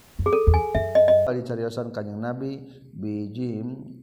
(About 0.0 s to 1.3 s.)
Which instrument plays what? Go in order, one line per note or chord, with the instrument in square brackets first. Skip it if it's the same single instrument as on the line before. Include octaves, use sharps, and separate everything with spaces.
[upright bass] F#2
[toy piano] G#4
A4
[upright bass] E2
[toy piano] G#5
[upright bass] F#2 [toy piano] E5
[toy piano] D#5
D#5